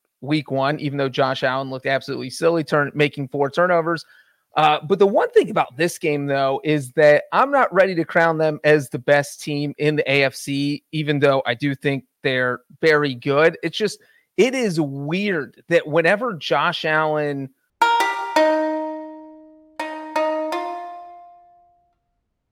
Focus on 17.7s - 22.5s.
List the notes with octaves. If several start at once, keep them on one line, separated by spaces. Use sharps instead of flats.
A#4
G4
D#4
D#4
D#4
F4